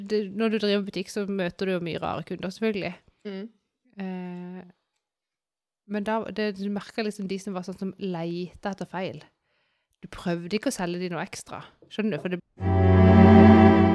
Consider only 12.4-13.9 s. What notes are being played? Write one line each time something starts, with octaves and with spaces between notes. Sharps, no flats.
F#2 F#3 A3 E4 G4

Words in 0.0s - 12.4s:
det, når du driver butikk, så møter du jo mye rare kunder, selvfølgelig. Mm. Eh, men da, det, du merker liksom de som var sånn som leita etter feil. Du prøvde ikke å selge de noe ekstra, skjønner du? For det